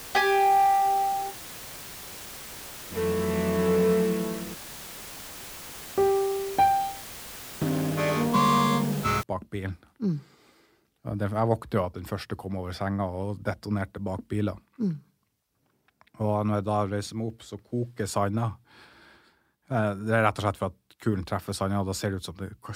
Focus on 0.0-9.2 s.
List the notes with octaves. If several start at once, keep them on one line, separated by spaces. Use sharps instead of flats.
G4 G#5
F2 E3 F#3 A3
G4
G5
G2 D#3 C4
G#3 A3 D5
A#3
D3 G3 G#3 C#5 C6 D6
C2 G#2 F#3 G#3 E6